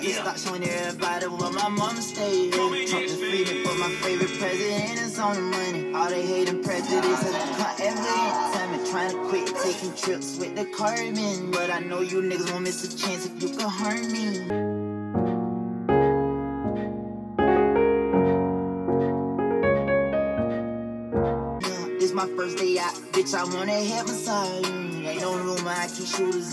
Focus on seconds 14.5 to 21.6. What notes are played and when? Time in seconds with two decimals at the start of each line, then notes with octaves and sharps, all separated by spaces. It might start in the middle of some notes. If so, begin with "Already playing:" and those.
Already playing: G#2 G#3 G#4
15.14 A#2 F#3 A#3
15.89 C#2 C#3 A#3 G#4
16.64 A#2 G#3
17.38 C#2 C#3 G#3 G#4
17.47 F#4
17.56 G#4
17.76 A#4
18.13 F#2 C#3 F#3 A#3 A#4
18.87 F#2 C#3 F#3 A#3
19.39 G#4
19.51 A#4
19.63 C#2 C#3 G#3 C#5
19.88 C#5
20.13 D#5
20.37 A#2 A#3 D#5
21.12 C#2 C#3 A#3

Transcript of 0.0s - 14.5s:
to stop showing everybody where my mama stayed. Yeah. Trump is freedom, but my favorite president is on the money. All they hating prejudice has become evident. Tell me trying to quit taking trips with the carbon. But I know you niggas won't miss a chance if you can hurt me.